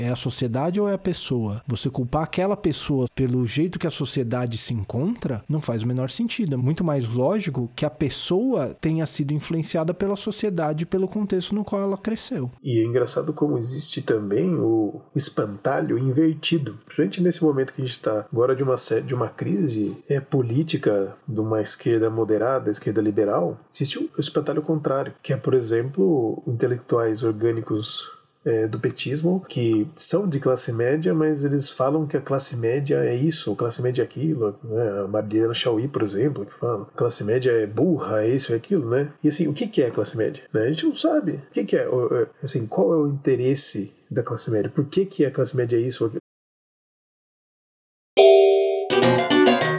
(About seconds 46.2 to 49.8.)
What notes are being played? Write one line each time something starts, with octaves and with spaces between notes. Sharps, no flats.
G4 G#4 A#4 D5 E5 F#5
B3 F#4 G4
F#2 B2 F3 A#3 C4
D3 F5
D4 F#4
B3 C4 C#5 F5
D#3 F#3